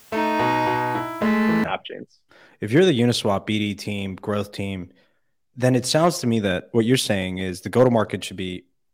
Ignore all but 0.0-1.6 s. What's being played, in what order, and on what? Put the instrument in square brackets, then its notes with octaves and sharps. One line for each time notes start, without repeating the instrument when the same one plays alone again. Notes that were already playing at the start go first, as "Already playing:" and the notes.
[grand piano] A3 [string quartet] D#4
[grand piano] B2
B2
E4
[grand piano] G#3 [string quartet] A3
[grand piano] E3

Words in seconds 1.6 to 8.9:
and app chains. If you're the Uniswap BD team, growth team, then it sounds to me that what you're saying is the go-to-market should be